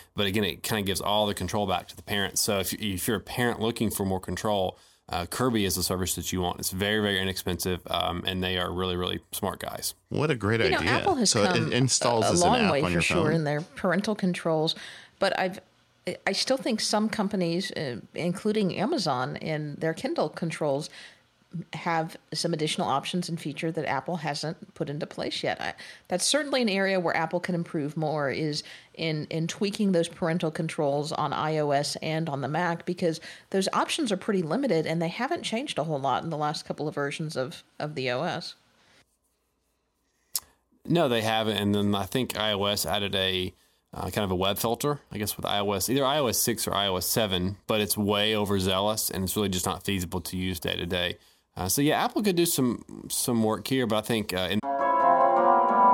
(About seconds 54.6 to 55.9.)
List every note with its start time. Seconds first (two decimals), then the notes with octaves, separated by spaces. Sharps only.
54.63 C#3
54.79 E4 C5 C#5 E5
55.00 C#3 F3 C4
55.21 C4
55.36 A#3 B3 G4
55.68 G3 A3 C#5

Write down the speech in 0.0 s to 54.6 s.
But again, it kind of gives all the control back to the parents. So if, if you're a parent looking for more control, uh, Curbi is the service that you want. It's very, very inexpensive, um, and they are really, really smart guys. What a great You know, idea! Apple has so come it installs a, a as long an app way on for your sure phone. in their parental controls, but I've I still think some companies, uh, including Amazon, in their Kindle controls, have some additional options and feature that Apple hasn't put into place yet. I, that's certainly an area where Apple can improve more is in in tweaking those parental controls on iOS and on the Mac because those options are pretty limited and they haven't changed a whole lot in the last couple of versions of of the OS. No, they haven't. And then I think iOS added a uh, kind of a web filter, I guess, with iOS, either iOS 6 or iOS 7, but it's way overzealous and it's really just not feasible to use day to day. Uh, so yeah, Apple could do some some work here, but I think uh, in